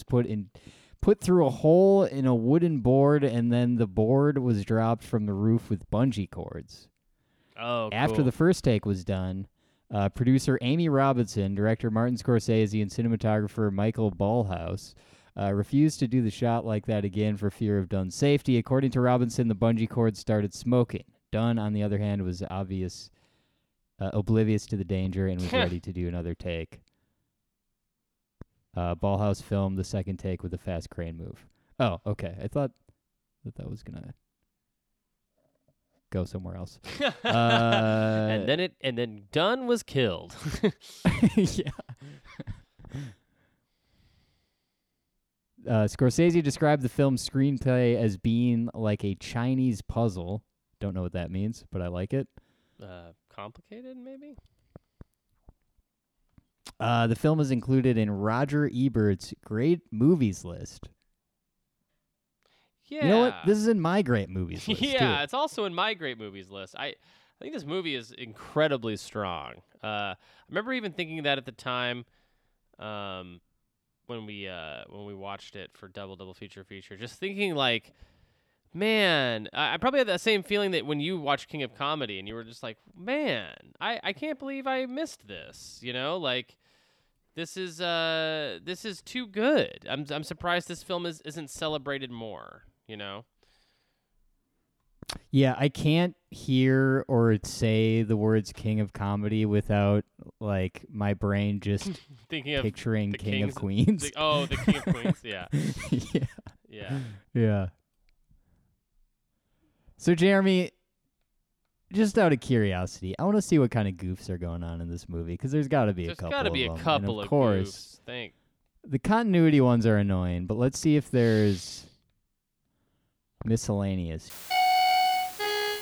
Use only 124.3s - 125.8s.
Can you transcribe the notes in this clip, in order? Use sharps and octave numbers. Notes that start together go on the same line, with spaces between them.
F#5
G#4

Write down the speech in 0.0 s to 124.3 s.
put in put through a hole in a wooden board, and then the board was dropped from the roof with bungee cords. Oh, After cool. the first take was done, uh, producer Amy Robinson, director Martin Scorsese, and cinematographer Michael Ballhaus uh, refused to do the shot like that again for fear of Dunne's safety. According to Robinson, the bungee cord started smoking. Dunne, on the other hand, was obvious, uh, oblivious to the danger and was ready to do another take. Uh, Ballhaus filmed the second take with a fast crane move. Oh, okay. I thought that that was gonna go somewhere else. uh, and then it and then Dunne was killed. yeah. Uh, Scorsese described the film's screenplay as being like a Chinese puzzle. Don't know what that means, but I like it. uh, complicated, maybe. Uh, the film is included in Roger Ebert's Great Movies list. Yeah. You know what? This is in my Great Movies list. yeah, too. it's also in my great movies list. I I think this movie is incredibly strong. Uh, I remember even thinking that at the time, um, when we uh, when we watched it for Double Double Feature Feature, just thinking like, man, I, I probably had that same feeling that when you watched King of Comedy and you were just like, man, I, I can't believe I missed this. You know, like this is uh this is too good. I'm I'm surprised this film is isn't celebrated more. You know. Yeah, I can't hear or say the words "King of Comedy" without like my brain just Thinking of picturing King of Queens. the- oh, the King of Queens. Yeah, yeah, yeah. yeah. So, Jeremy, just out of curiosity, I want to see what kind of goofs are going on in this movie because there's got to be There's a couple. There's got to be of a couple and of of course, goofs. Think. the continuity ones are annoying, but let's see if there's miscellaneous.